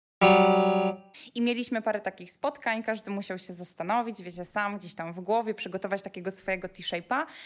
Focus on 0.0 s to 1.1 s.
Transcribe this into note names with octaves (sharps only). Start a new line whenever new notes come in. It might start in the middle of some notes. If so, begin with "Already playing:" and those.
F#3 G3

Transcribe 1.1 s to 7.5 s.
I mieliśmy parę takich spotkań, każdy musiał się zastanowić, wiecie, sam gdzieś tam w głowie, przygotować takiego swojego T-shape'a